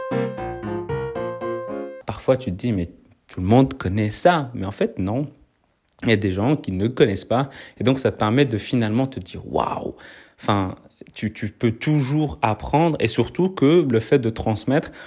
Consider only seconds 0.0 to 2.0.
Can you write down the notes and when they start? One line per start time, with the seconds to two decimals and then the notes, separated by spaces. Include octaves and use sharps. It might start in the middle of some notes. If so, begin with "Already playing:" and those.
Already playing: C5
0.11 C3 G3 A#3
0.37 A#1
0.63 G#2 F3
0.89 C2 A#4
1.15 A#2 F3 C5
1.41 A#2 C5
1.68 G#3 C#4 F4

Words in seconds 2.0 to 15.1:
Parfois, tu te dis, mais tout le monde connaît ça. Mais en fait, non. Il y a des gens qui ne connaissent pas. Et donc, ça te permet de finalement te dire, waouh! Enfin, tu, tu peux toujours apprendre et surtout que le fait de transmettre,